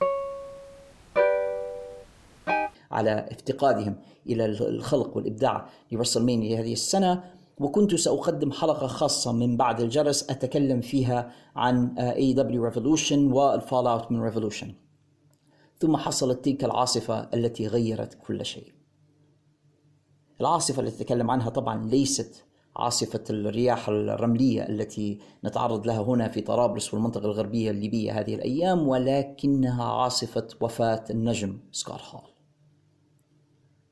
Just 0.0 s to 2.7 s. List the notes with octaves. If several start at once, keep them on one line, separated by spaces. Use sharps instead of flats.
C#5
G4 B4 D5
D#4 G4 G#5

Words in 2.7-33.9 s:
على افتقادهم إلى الخلق والإبداع ل WrestleMania لهذه السنة. وكنت سأقدم حلقة خاصة من بعد الجرس أتكلم فيها عن AEW Revolution وال fallout من Revolution ثم حصلت تلك العاصفة التي غيرت كل شيء. العاصفة التي تتكلم عنها طبعا ليست عاصفة الرياح الرملية التي نتعرض لها هنا في طرابلس والمنطقة الغربية الليبية هذه الأيام ولكنها عاصفة وفاة النجم سكوت هول